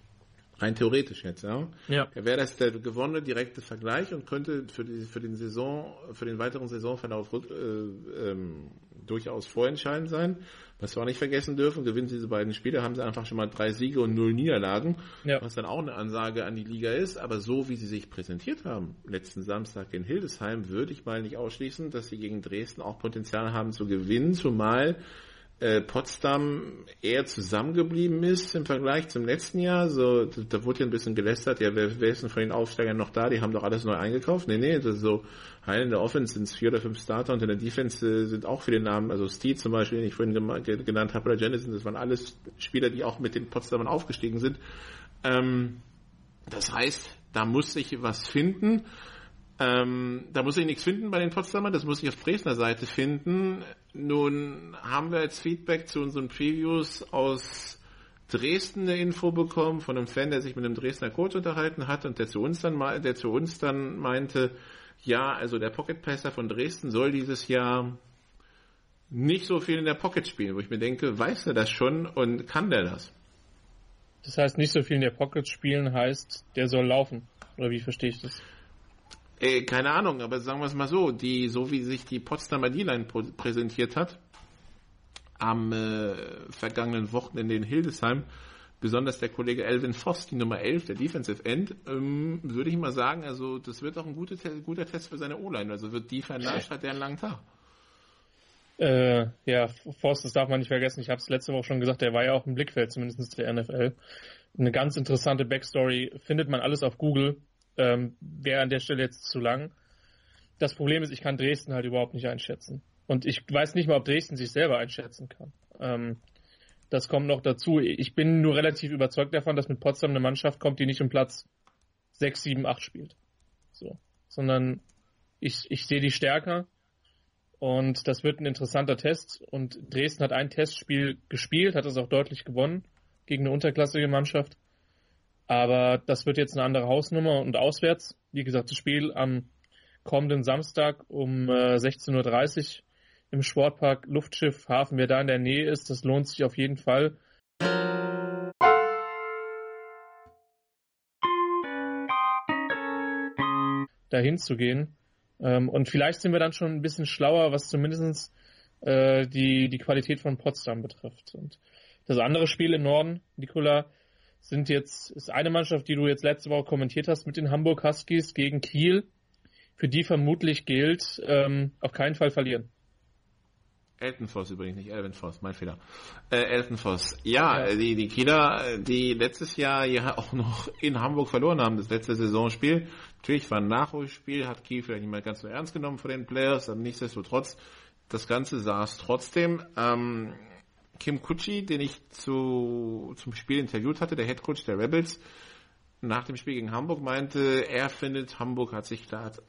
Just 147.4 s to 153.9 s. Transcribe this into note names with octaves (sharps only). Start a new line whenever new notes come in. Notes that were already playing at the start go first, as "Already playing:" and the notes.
F3 F#3 F4 A#4
A4 F5 F#5 C6
F4 C6
C#4 B4 D5
G5 C6 D#6
C#4 D#4
C#4 A4 A#4 C#5
C#3 C#4 C6 D#6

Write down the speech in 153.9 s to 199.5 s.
dahin zu gehen. Ähm, und vielleicht sind wir dann schon ein bisschen schlauer, was zumindest äh, die, die Qualität von Potsdam betrifft. Und das andere Spiel im Norden, Nikola, sind jetzt, ist eine Mannschaft, die du jetzt letzte Woche kommentiert hast mit den Hamburg Huskies gegen Kiel für die vermutlich gilt, ähm, auf keinen Fall verlieren. Elton Voss übrigens, nicht Elvin Voss, mein Fehler. Äh, Elton Voss. Ja, ja, die, die Kieler, die letztes Jahr ja auch noch in Hamburg verloren haben, das letzte Saisonspiel. Natürlich war ein Nachholspiel, hat Kiel vielleicht nicht mal ganz so ernst genommen von den Players, aber nichtsdestotrotz, das Ganze saß trotzdem. Ähm, Kim Kutschi, den ich zu, zum Spiel interviewt hatte, der Head Coach der Rebels, nach dem Spiel gegen Hamburg meinte, er findet, Hamburg hat sich klar,